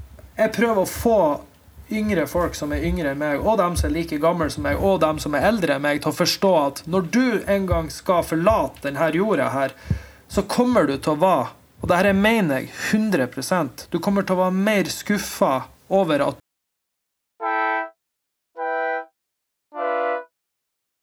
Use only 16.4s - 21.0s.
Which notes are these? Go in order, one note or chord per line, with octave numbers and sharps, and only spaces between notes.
E4 A4 E5 G5
E4 B4 E5 G5
D4 F4 B4 E5